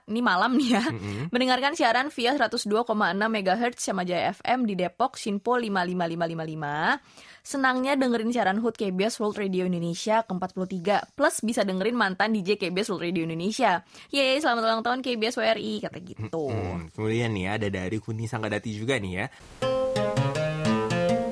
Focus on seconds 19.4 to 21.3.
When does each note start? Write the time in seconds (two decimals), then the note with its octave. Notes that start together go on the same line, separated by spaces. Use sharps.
19.62 C4
19.96 G#3
20.17 C#3
20.35 D#3
20.65 A2
20.90 F3
21.09 A#3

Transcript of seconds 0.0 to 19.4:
Ini malam nih ya. Mendengarkan siaran via 102,6 MHz sama Jaya FM di Depok Sinpo 55555. Senangnya dengerin siaran HUT KBS World Radio Indonesia ke-43 plus bisa dengerin mantan DJ KBS World Radio Indonesia. Yeay, selamat ulang tahun KBS WRI kata gitu. Hmm, kemudian nih ya, ada dari Kuni Sanggadati juga nih ya.